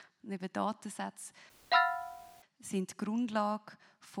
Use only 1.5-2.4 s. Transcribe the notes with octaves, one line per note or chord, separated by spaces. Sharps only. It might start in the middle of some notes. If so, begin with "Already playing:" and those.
F5 F#5 B5 E6 F6 A6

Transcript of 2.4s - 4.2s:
sind die Grundlage